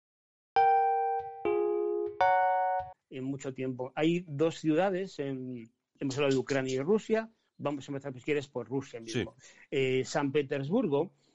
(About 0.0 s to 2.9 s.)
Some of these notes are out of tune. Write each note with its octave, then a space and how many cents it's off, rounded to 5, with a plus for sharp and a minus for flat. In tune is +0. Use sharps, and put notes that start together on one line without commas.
A#4 +0 G5 -5
F4 +0 G#4 +0
C#5 +10 F#5 +0 A#5 -15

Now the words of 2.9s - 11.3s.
en mucho tiempo. Hay dos ciudades, en, hemos hablado de Ucrania y Rusia, vamos a empezar, si quieres, por Rusia mismo. Eh, San Petersburgo,